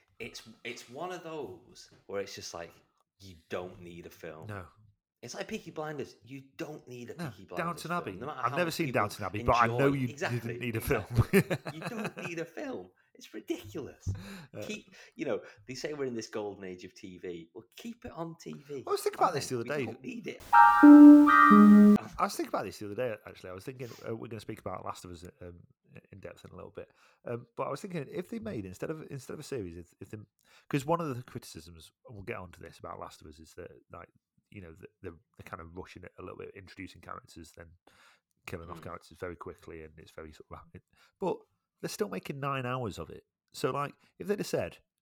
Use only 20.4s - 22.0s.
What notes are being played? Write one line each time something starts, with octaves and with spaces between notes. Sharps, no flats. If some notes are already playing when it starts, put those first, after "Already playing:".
G#5 A#5 D6 E6 F6 G6
D4
D6 D#6 F6 G6 A#6 B6
G#3 G#4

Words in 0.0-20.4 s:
it's it's one of those where it's just like you don't need a film. no, It's like Peaky Blinders. You don't need a no. Peaky Blinders. Downton Abbey. no I've never seen Downton Abbey, but I know you, exactly, didn't need a exactly. film. you don't need a film. It's ridiculous. Uh, Keep you know they say we're in this golden age of TV. Well, keep it on TV. I was thinking about this the other day. need it.